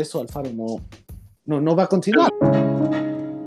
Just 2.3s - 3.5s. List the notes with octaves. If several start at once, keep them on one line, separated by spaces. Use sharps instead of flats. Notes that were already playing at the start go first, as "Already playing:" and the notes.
Already playing: G#4
C#3 G#3 C#4 E4
D#4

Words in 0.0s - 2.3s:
eso Alfaro no, no, no va a continuar.